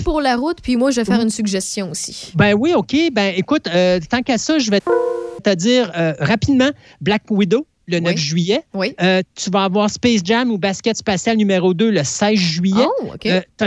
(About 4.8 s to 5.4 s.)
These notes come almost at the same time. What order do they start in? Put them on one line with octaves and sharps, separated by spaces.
F4 A#4 B4